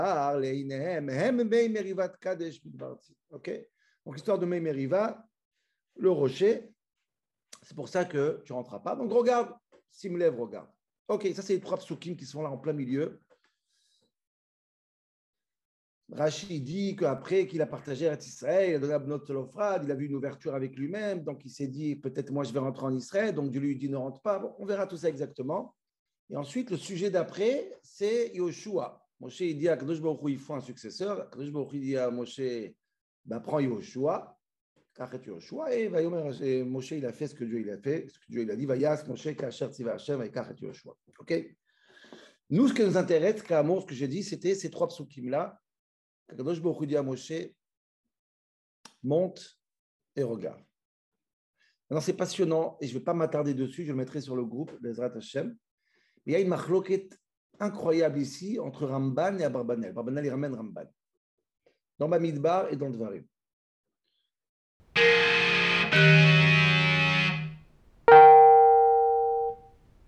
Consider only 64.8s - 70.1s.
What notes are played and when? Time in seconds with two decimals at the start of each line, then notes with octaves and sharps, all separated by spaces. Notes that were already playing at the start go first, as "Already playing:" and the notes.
64.97 F3 G#3 A#4
65.93 D#3 F#3 C#4 G4 F#6
68.08 A#4 G5